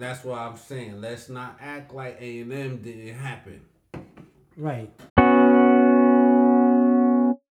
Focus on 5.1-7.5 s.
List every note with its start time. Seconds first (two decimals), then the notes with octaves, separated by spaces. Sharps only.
5.18 B3 C#4 F#4